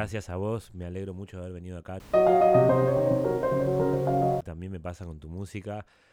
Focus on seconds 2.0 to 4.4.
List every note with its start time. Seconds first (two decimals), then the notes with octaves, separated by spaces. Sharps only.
2.14 F#3 D#5
2.26 F#3 F5
2.40 F#3 D#5
2.54 C3 D#5
2.68 C3 C5
2.82 C3
2.87 C#5
2.96 D#3
3.06 C3 C5
3.24 F#3 A#4
3.37 F#3
3.43 C5
3.51 C#3
3.61 C#5
3.66 F#3
3.79 C#3 A#4
3.93 C#3 C5
4.07 F#3 F5
4.22 F#3 D#5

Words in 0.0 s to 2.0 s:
Gracias a vos, me alegro mucho de haber venido acá.